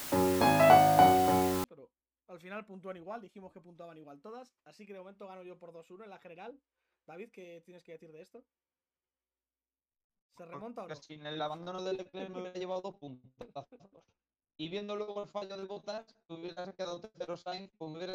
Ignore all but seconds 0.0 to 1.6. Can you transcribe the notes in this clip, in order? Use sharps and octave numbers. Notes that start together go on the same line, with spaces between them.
F#2
G#1 G#5
E5
G#1 F#5
F#2 F#5
F#2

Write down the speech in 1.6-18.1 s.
pero al final puntúan igual, dijimos que puntuaban igual todas, así que de momento gano yo por 2-1 en la general. David, ¿qué tienes que decir de esto? ¿Se remonta o no? Porque sin el abandono del Leclerc me hubiera llevado dos puntos. Y viendo luego el fallo de botas, que hubiera quedado tercero Sainz, pues me hubiera